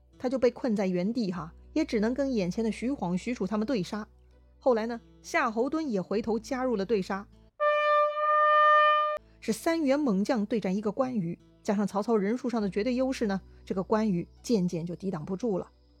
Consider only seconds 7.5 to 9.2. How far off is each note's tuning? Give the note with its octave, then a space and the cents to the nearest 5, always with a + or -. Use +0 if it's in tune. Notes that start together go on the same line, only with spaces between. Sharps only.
D5 +25
D5 +45